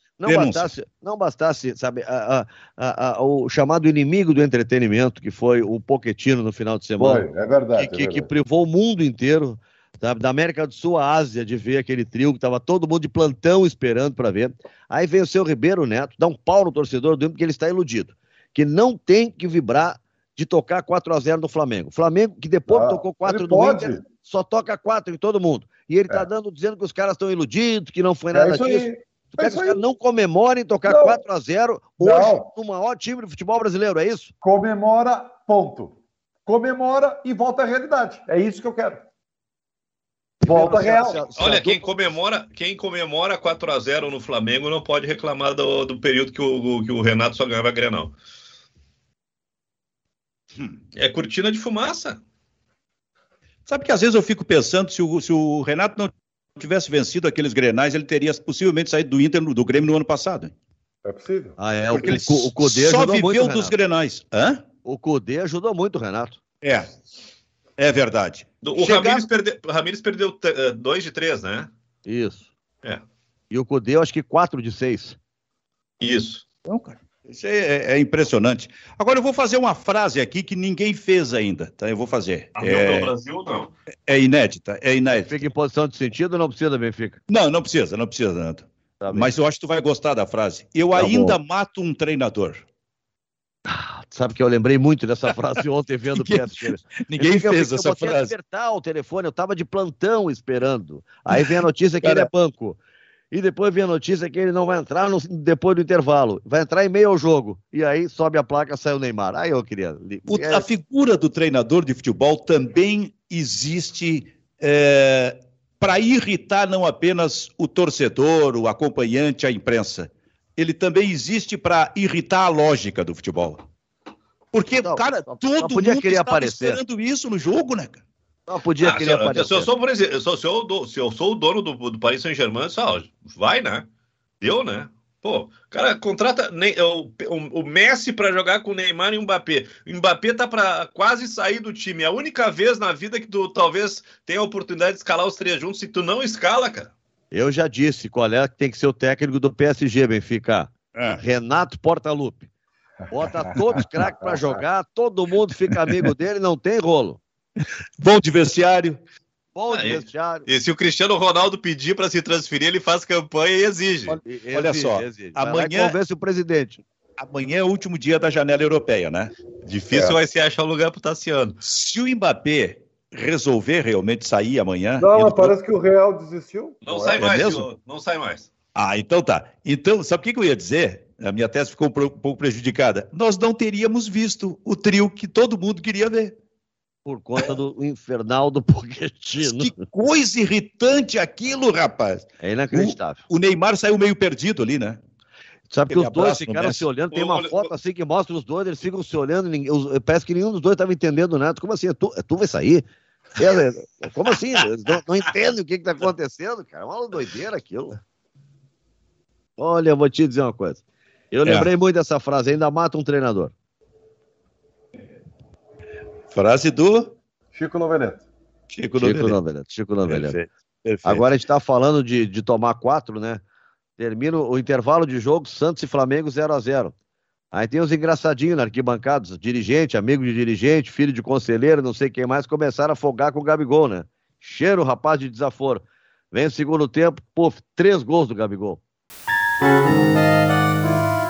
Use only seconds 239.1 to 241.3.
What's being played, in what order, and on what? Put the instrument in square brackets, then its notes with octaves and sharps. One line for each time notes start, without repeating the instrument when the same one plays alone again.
[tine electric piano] A#5 G#6 A6
[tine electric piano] C#3 B5 A6 [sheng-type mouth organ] C#4 F#4 A4
[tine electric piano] G#2 D#3 [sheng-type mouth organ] A#5
[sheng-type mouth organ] D#5 F5 A5
D5 F#5
E4 F4